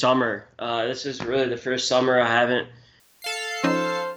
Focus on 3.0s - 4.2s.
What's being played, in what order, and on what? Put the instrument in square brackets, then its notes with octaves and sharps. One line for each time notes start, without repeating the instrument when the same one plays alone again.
[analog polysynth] A4 F5 C7
[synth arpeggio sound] F3 C#4 D#4 [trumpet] C5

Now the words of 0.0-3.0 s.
summer. Uh, this is really the first summer I haven't